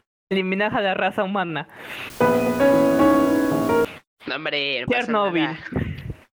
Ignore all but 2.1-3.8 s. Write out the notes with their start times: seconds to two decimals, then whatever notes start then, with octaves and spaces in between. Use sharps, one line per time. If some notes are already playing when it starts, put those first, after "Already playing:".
2.20 A#1 B3 B4
2.46 B3
2.60 C#4 C#5
2.73 E3
2.99 G#2 C#4 C#5
3.25 G#2
3.51 A#1
3.69 A#4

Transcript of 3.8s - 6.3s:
No, hombre, no pasa Chernobyl. nada.